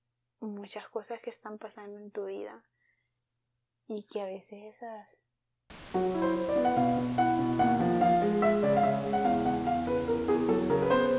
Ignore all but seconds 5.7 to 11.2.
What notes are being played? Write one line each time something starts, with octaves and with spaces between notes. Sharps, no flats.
F#3 F#4
E4
C5
E4
D5
B3
F#5
B2 F5
B2
E4 F#5
B2
D#2 F#5
F3
F3 F5
G#3
G#3 E5
C#3 D5
F5
C#3 E5
G#3
F#5
E2 F5
E2 F#5
E2 F5
C#3 B4
E2 A#4
E2 G#4
F#3 A4
C#3 A#4
B4
B3 C5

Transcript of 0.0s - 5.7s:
muchas cosas que están pasando en tu vida y que a veces esas